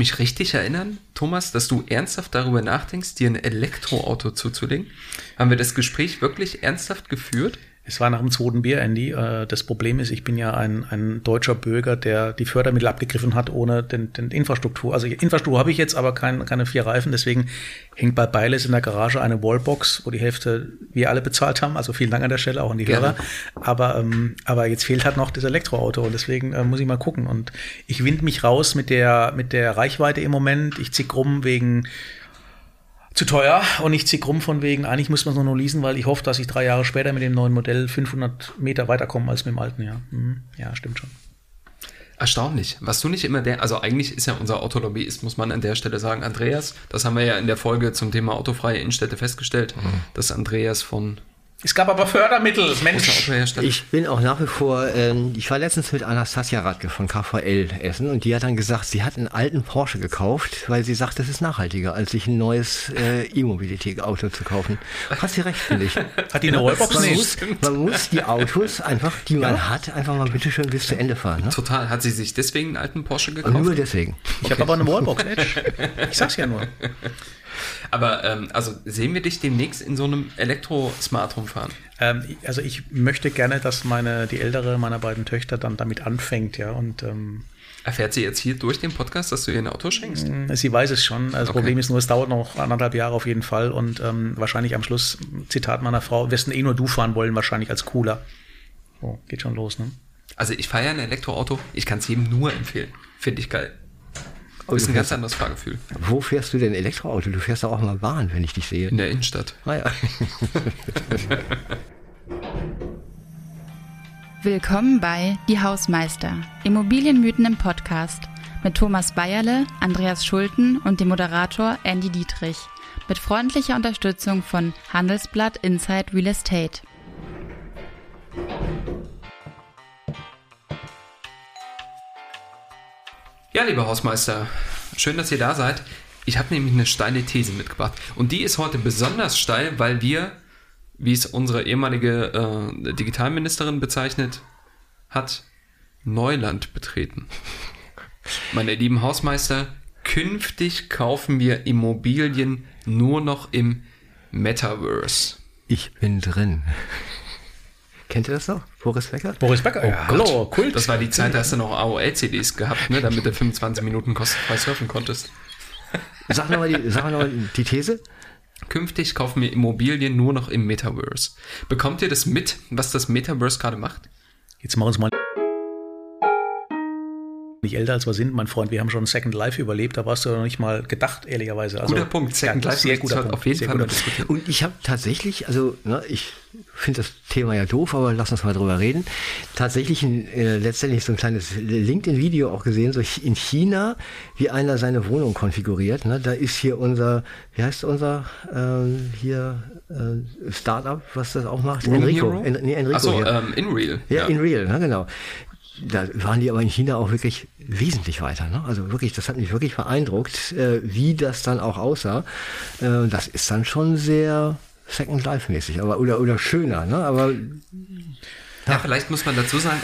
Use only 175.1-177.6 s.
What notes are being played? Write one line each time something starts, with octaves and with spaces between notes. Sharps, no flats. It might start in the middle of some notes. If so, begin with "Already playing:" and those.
A#4 B4 C#5
E4 G#4
G#4 A#4 G5 G#5
D#4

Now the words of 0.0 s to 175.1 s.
mich richtig erinnern, Thomas, dass du ernsthaft darüber nachdenkst, dir ein Elektroauto zuzulegen? Haben wir das Gespräch wirklich ernsthaft geführt? Es war nach dem zweiten Bier, Andy. Äh, das Problem ist, ich bin ja ein, ein deutscher Bürger, der die Fördermittel abgegriffen hat ohne den, den Infrastruktur. Also Infrastruktur habe ich jetzt, aber kein, keine vier Reifen. Deswegen hängt bei Beiles in der Garage eine Wallbox, wo die Hälfte wir alle bezahlt haben. Also vielen Dank an der Stelle auch an die Gerne. Hörer. Aber, ähm, aber jetzt fehlt halt noch das Elektroauto und deswegen äh, muss ich mal gucken. Und ich wind mich raus mit der, mit der Reichweite im Moment. Ich zick rum wegen zu teuer und ich zieh rum von wegen, eigentlich muss man es nur leasen, weil ich hoffe, dass ich drei Jahre später mit dem neuen Modell 500 Meter weiterkomme als mit dem alten, ja. Mhm. Ja, stimmt schon. Erstaunlich. Was du nicht immer der, also eigentlich ist ja unser Autolobbyist, muss man an der Stelle sagen, Andreas. Das haben wir ja in der Folge zum Thema autofreie Innenstädte festgestellt, mhm. dass Andreas von es gab aber Fördermittel, Mensch. Ich bin auch nach wie vor, ähm, ich war letztens mit Anastasia Radke von KVL essen und die hat dann gesagt, sie hat einen alten Porsche gekauft, weil sie sagt, das ist nachhaltiger, als sich ein neues äh, E-Mobilität-Auto zu kaufen. Hat sie recht, finde ich. Hat die eine Wallbox man, muss, man muss die Autos einfach, die man ja. hat, einfach mal bitteschön bis zu Ende fahren. Ne? Total. Hat sie sich deswegen einen alten Porsche gekauft? Und nur deswegen. Ich okay. habe aber eine Wallbox, Edge. Ich sag's ja nur. Aber ähm, also sehen wir dich demnächst in so einem Elektro-Smart rumfahren? Ähm, also ich möchte gerne, dass meine die ältere meiner beiden Töchter dann damit anfängt, ja und ähm, Erfährt sie jetzt hier durch den Podcast, dass du ihr ein Auto schenkst? Mm, sie weiß es schon. Das okay. Problem ist nur, es dauert noch anderthalb Jahre auf jeden Fall und ähm, wahrscheinlich am Schluss, Zitat meiner Frau, wirst eh nur du fahren wollen, wahrscheinlich als cooler. So, geht schon los, ne? Also ich feiere ein Elektroauto, ich kann es jedem nur empfehlen. Finde ich geil. Oh, ist ein ganz anderes Fahrgefühl. Wo fährst du denn Elektroauto? Du fährst doch auch mal Bahn, wenn ich dich sehe. In der Innenstadt. Ah, ja. Willkommen bei Die Hausmeister, Immobilienmythen im Podcast mit Thomas Bayerle, Andreas Schulten und dem Moderator Andy Dietrich mit freundlicher Unterstützung von Handelsblatt Inside Real Estate. Ja, lieber Hausmeister, schön, dass ihr da seid. Ich habe nämlich eine steile These mitgebracht. Und die ist heute besonders steil, weil wir, wie es unsere ehemalige äh, Digitalministerin bezeichnet hat, Neuland betreten. Meine lieben Hausmeister, künftig kaufen wir Immobilien nur noch im Metaverse. Ich bin drin. Kennt ihr das noch? Boris Becker? Boris Becker, oh ja. Hallo, Kult. Das war die Zeit, da hast du noch AOL-CDs gehabt, ne, damit du 25 Minuten kostenfrei surfen konntest. Sag nochmal die, sag noch die These. Künftig kaufen wir Immobilien nur noch im Metaverse. Bekommt ihr das mit, was das Metaverse gerade macht? Jetzt machen wir uns mal